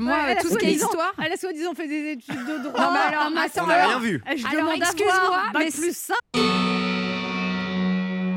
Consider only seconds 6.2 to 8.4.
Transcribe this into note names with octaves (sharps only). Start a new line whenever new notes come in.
F#3 B3 A4 A#4 C#5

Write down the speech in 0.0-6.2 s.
Moi, Ouais, elle a tout ce qui est soi-disant- histoire. Elle a soi-disant fait des études de droit. Non, mais alors, Ah, attends, On n'a alors- rien vu. Je Alors, demande à excuse-moi, voir, bac mais plus 5.